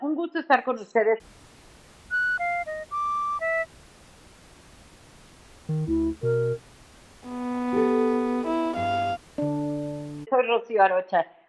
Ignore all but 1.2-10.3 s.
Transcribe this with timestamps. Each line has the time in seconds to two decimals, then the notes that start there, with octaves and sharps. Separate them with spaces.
2.11 F#6
2.39 F5
2.66 D#5
2.91 D6
3.40 E5
5.69 D#3
5.87 D2 E4
6.23 B2 A#4
7.28 B3
7.73 G4 A4
8.47 E4
8.76 G2 F5
9.38 D3 D4